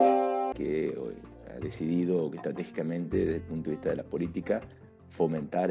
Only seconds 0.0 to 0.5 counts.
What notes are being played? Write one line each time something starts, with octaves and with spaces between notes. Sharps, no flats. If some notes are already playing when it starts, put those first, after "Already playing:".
Already playing: C4 G4 D5 F5 A5